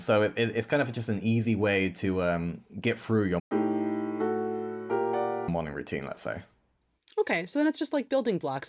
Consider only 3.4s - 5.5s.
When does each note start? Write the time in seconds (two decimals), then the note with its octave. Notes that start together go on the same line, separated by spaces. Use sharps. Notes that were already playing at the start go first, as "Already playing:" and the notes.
3.51 A2 D#4 G4
4.20 A2 F#4 A4
4.89 A#2 G4 A#4
5.13 D5 F#5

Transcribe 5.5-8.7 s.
morning routine. Let's say. Okay, so then it's just like building blocks.